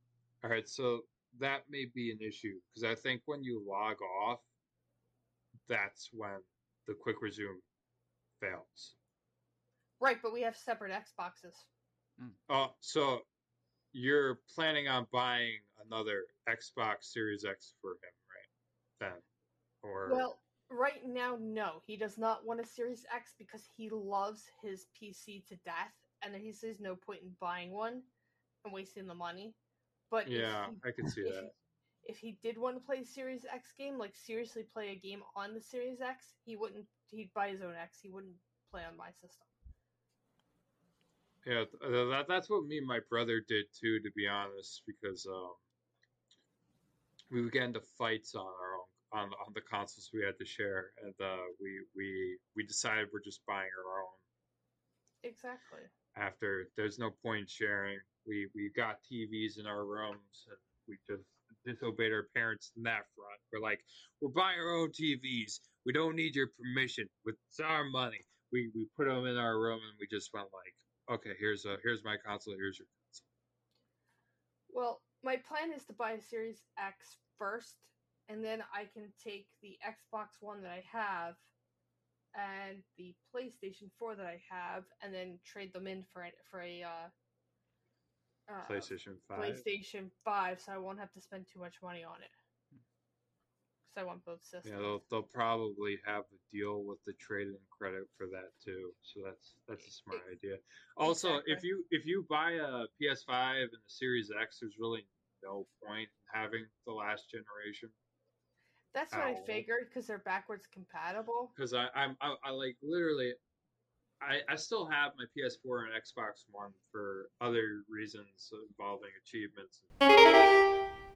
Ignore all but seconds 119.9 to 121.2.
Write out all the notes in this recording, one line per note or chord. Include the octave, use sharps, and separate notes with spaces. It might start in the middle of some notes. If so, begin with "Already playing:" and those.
C#4
G#4
A#4
E4
G4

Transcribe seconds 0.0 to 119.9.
All right, so that may be an issue because I think when you log off, that's when the quick resume fails. right, but we have separate Xboxes. Oh, so you're planning on buying another Xbox Series X for him, right? Then, or Well, right now, no, he does not want a Series X because he loves his PC to death, and he sees no point in buying one and wasting the money. But yeah, he- I can see if that. he, if he did want to play Series X game, like seriously play a game on the Series X, he wouldn't. He'd buy his own X. He wouldn't play on my system. Yeah, uh, that, that's what me and my brother did too, to be honest, because um, we would get into fights on our own on on the consoles we had to share, and uh, we we we decided we're just buying our own. Exactly. After there's no point sharing, we we got TVs in our rooms, and we just disobeyed our parents in that front. We're like, we're buying our own TVs. We don't need your permission. It's our money. We we put them in our room, and we just went like, okay, here's a here's my console. Here's your console. Well, my plan is to buy a Series X first, and then I can take the Xbox One that I have and the PlayStation 4 that I have, and then trade them in for a, for a uh, uh, PlayStation Five. PlayStation 5, so I won't have to spend too much money on it. Because I want both systems. Yeah, they'll they'll probably have a deal with the trade-in credit for that too. So that's that's a smart idea. Also, if you if you buy a PS5 and the Series X, there's really no point in having the last generation That's what I figured because they're backwards compatible. because I I'm I, I like literally. I, I still have my PS4 and Xbox One for other reasons involving achievements and